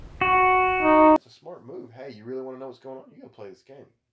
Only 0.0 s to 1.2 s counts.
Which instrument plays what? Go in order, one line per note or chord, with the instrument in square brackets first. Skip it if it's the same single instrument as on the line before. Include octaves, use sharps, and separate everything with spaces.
[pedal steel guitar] F#4
[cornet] D#4